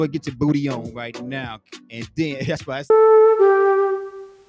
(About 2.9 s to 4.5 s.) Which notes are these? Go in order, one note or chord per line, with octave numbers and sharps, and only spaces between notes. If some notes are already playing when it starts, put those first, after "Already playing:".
Already playing: A4
G4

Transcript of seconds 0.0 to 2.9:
and get your booty on right now. And then that's right,